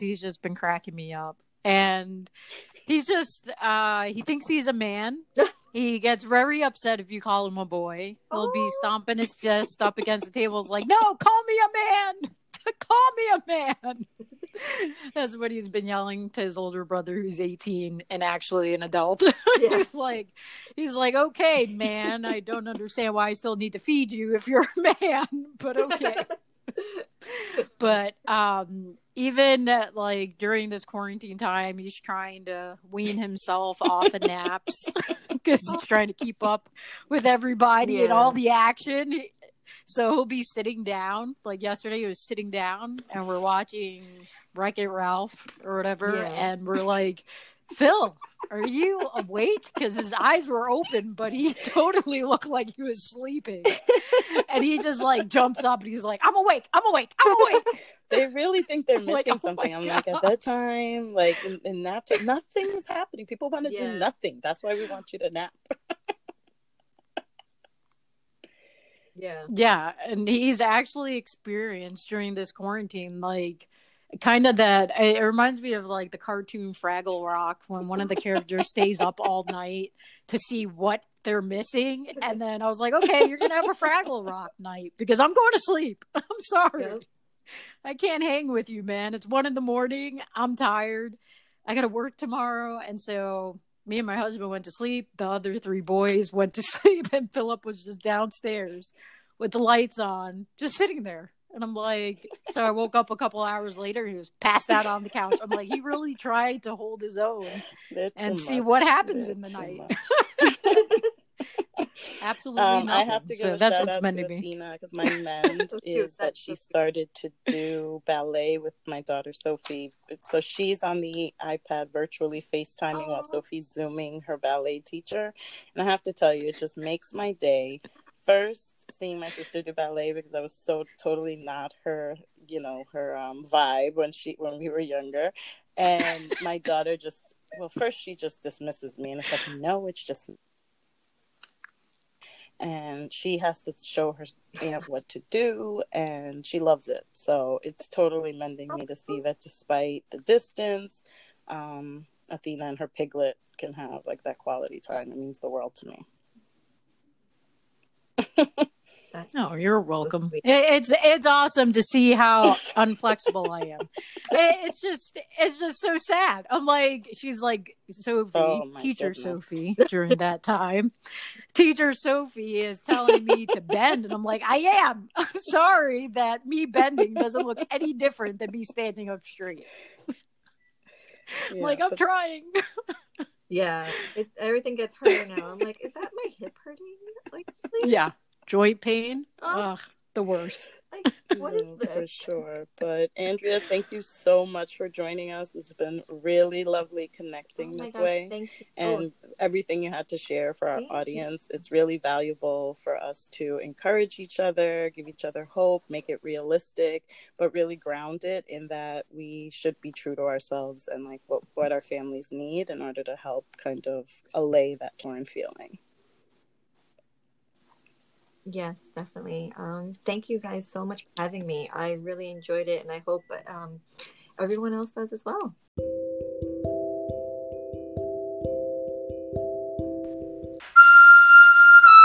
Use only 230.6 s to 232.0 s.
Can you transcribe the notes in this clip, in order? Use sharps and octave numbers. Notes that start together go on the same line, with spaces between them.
F6
F6
E6